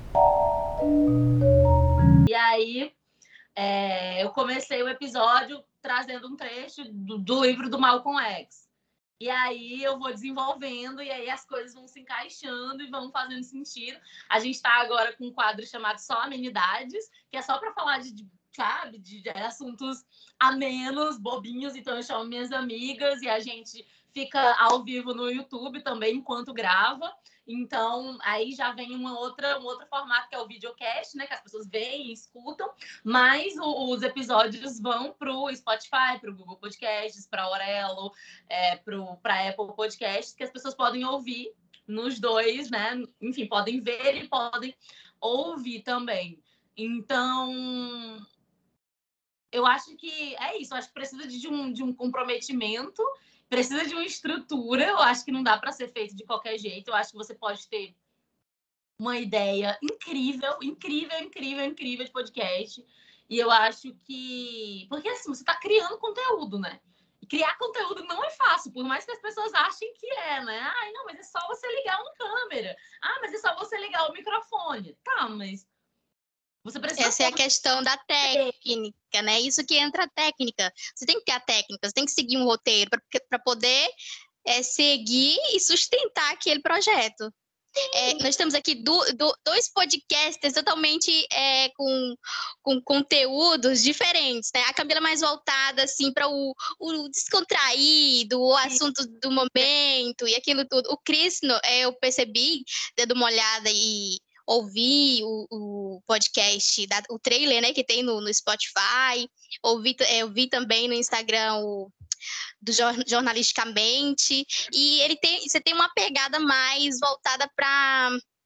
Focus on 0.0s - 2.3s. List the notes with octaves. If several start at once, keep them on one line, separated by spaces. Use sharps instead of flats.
D5 E5 F#5 G5 A5 A#5
D4 B4 D#5
B2
D#2 C#5
F2 A#5
C#3 E3 G3 C#4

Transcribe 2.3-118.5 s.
E aí é, eu comecei o episódio trazendo um trecho do, do, livro do Malcolm X. E aí eu vou desenvolvendo e aí as coisas vão se encaixando e vão fazendo sentido. A gente está agora com um quadro chamado Só Amenidades, que é só para falar de, de sabe, de, de assuntos amenos, bobinhos. Então eu chamo minhas amigas e a gente fica ao vivo no YouTube também enquanto grava. Então, aí já vem uma outra, um outro formato que é o videocast, né? Que as pessoas veem e escutam, mas o, os episódios vão para o Spotify, para o Google Podcasts, para a Orelo, é, para a Apple Podcasts, que as pessoas podem ouvir nos dois, né? Enfim, podem ver e podem ouvir também. Então, eu acho que é isso, eu acho que precisa de um, de um comprometimento precisa de uma estrutura. Eu acho que não dá para ser feito de qualquer jeito. Eu acho que você pode ter uma ideia incrível, incrível, incrível, incrível de podcast. E eu acho que. Porque assim, você está criando conteúdo, né? Criar conteúdo não é fácil, por mais que as pessoas achem que é, né? Ai, não, mas é só você ligar uma câmera. Ah, mas é só você ligar o microfone. Tá, mas essa é a questão da técnica, né? Isso que entra a técnica. Você tem que ter a técnica, você tem que seguir um roteiro para poder é, seguir e sustentar aquele projeto. É, nós temos aqui do, do, dois podcasts totalmente é, com, com conteúdos diferentes, né? A Camila mais voltada assim para o, o, descontraído, o assunto do momento e aquilo tudo. O Cris, é, eu percebi, dando uma olhada e ouvir o, o podcast, da, o trailer, né, que tem no, no Spotify, ouvi, é, também no Instagram o do jornalisticamente. E ele tem você tem uma pegada mais voltada para